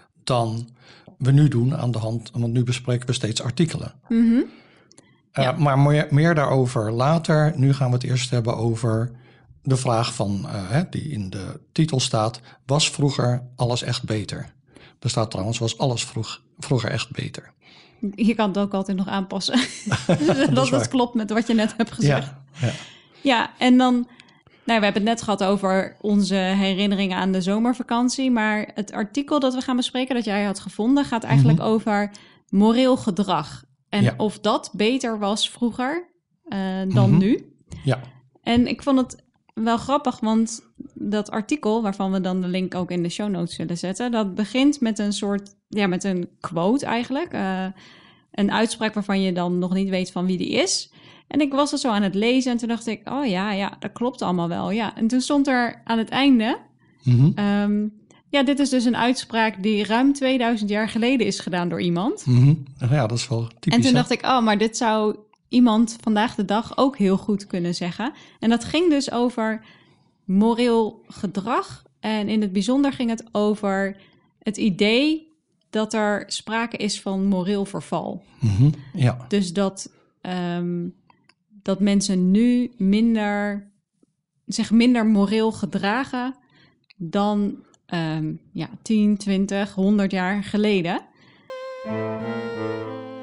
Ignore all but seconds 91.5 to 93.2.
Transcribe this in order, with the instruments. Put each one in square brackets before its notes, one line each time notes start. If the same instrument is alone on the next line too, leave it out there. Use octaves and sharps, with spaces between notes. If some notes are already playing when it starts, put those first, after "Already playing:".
Already playing: [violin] C5
[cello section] A2 A3
[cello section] A#2 [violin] A#4
[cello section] A2
[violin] C4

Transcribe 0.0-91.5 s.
dan we nu doen aan de hand. Want nu bespreken we steeds artikelen. Mm -hmm. uh, ja. Maar meer, meer daarover later. Nu gaan we het eerst hebben over de vraag van, uh, die in de titel staat, was vroeger alles echt beter? Er staat trouwens, was alles vroeg, vroeger echt beter? Je kan het ook altijd nog aanpassen. dat, dat, dat klopt met wat je net hebt gezegd. Ja, ja. ja en dan, nou, we hebben het net gehad over onze herinneringen aan de zomervakantie, maar het artikel dat we gaan bespreken, dat jij had gevonden, gaat eigenlijk mm -hmm. over moreel gedrag. En ja. of dat beter was vroeger uh, dan mm -hmm. nu. Ja. En ik vond het wel grappig, want dat artikel, waarvan we dan de link ook in de show notes zullen zetten, dat begint met een soort, ja, met een quote eigenlijk. Uh, een uitspraak waarvan je dan nog niet weet van wie die is. En ik was er zo aan het lezen en toen dacht ik, oh ja, ja, dat klopt allemaal wel. Ja. En toen stond er aan het einde, mm -hmm. um, ja, dit is dus een uitspraak die ruim 2000 jaar geleden is gedaan door iemand. Mm -hmm. Ja, dat is wel typisch. En toen hè? dacht ik, oh, maar dit zou iemand vandaag de dag ook heel goed kunnen zeggen. En dat ging dus over moreel gedrag. En in het bijzonder ging het over het idee dat er sprake is van moreel verval. Mm -hmm. Ja. Dus dat, um, dat mensen nu minder, zich minder moreel gedragen dan um, ja, 10, 20, 100 jaar geleden.